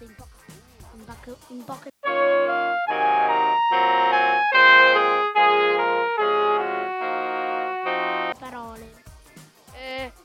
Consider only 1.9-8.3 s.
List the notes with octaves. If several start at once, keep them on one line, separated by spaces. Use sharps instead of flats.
D#3 A#3 C#4 F4 C#5
F5
C3 D#3 F#3 A#3 D#4 G#5
A#5
A#2 F#3 C4
G#5
A#2 G#3 C4 C5
G#4
A#2 F3 G#3 G#4
A#4
C3 F3 G#3 C#4 F4 G#4
F#4
F3 A#3 D#4
F3 C4 D#4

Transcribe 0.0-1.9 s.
in, po- in, poche, in poche